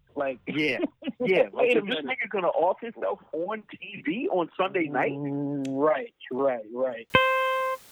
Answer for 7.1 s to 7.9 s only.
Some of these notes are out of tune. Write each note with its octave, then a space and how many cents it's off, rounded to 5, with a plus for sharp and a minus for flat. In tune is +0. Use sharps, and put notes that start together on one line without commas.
C5 +0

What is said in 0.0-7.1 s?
Like, yeah, yeah. Like, is this nigga gonna off himself on TV on Sunday night? Right, right, right.